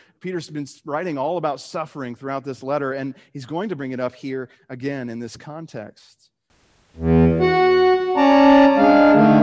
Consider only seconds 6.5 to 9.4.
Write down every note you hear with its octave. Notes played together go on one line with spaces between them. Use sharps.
E2
F#4 F#5
C#4 D5 A5 A#5
G#3 D4 F5
D3 D#3 A3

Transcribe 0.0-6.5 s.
Peter's been writing all about suffering throughout this letter, and he's going to bring it up here again in this context.